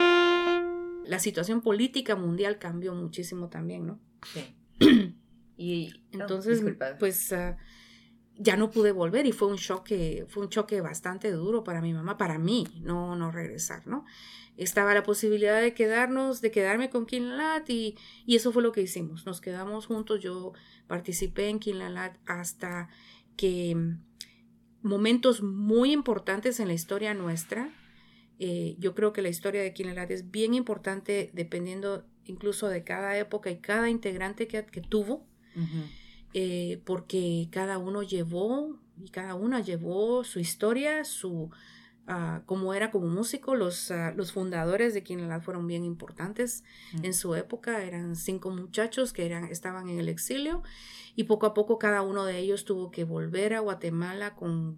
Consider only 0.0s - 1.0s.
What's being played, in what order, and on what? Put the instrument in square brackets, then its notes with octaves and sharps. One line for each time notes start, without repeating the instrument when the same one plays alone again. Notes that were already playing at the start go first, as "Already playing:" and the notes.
Already playing: [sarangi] F4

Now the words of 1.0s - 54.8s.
la situación política mundial cambió muchísimo también, ¿no? Sí. Y Entonces, pues ah, ya no pude volver y fue un choque, fue un choque bastante duro para mi mamá, para mí, no, no regresar, ¿no? Estaba la posibilidad de quedarnos, de quedarme con Kinlalat y, eso fue lo que hicimos. Nos quedamos juntos, yo participé en Kinlalat hasta que mm, momentos muy importantes en la historia nuestra. eh, yo creo que la historia de Kinlalat es bien importante dependiendo incluso de cada época y cada integrante que, que tuvo. Eh, porque cada uno llevó y cada una llevó su historia, su ah, como era como músico, los, ah, los fundadores de Quinalad fueron bien importantes en su época, eran cinco muchachos que eran, estaban en el exilio y poco a poco cada uno de ellos tuvo que volver a Guatemala con